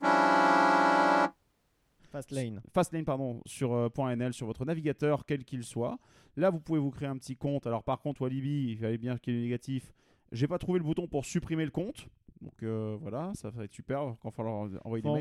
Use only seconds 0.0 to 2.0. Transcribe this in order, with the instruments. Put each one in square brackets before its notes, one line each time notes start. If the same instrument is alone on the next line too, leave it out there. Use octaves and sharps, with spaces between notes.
[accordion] F3 G3 C#4 D4 E4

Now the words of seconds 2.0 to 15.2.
Fast lane. Fastlane, pardon, sur euh, .nl, sur votre navigateur, quel qu'il soit. Là, vous pouvez vous créer un petit compte. Alors, par contre, Walibi, il fallait bien qu'il y ait du négatif. J'ai pas trouvé le bouton pour supprimer le compte. Donc euh, voilà, ça va être super quand il va falloir envoyer Faut des mails.